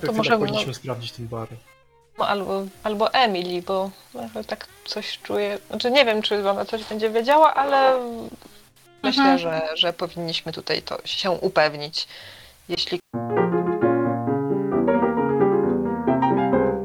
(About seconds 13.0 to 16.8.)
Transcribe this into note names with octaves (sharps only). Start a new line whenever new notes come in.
A#2
G#4
F3 G4 A#4
F4 G#4
G#3
F4 G#4
A#2 C#4 F4
A#2
C#3
G3
E2 E4 G4
A#4 C#5
A#3
G4 A#4
C#3 A#4
G#4
G3 G4
F4 G#4
E2
A#3
C3 E5 G5
G5 A#5
G3
F5 G#5
C#2 G#4 C5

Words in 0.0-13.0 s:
To to może- powinniśmy sprawdzić ten bar. No, albo, albo Emily, bo tak coś czuję. Znaczy nie wiem, czy ona coś będzie wiedziała, ale myślę, Mhm. że, że powinniśmy tutaj to się upewnić. Jeśli